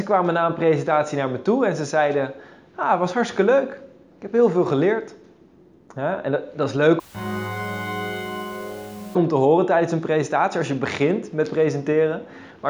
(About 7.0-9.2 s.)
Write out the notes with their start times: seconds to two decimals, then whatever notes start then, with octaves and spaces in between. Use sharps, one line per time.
7.15 G#2 F#3 G#3 F#5 C6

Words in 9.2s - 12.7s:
om te horen tijdens een presentatie als je begint met presenteren. Maar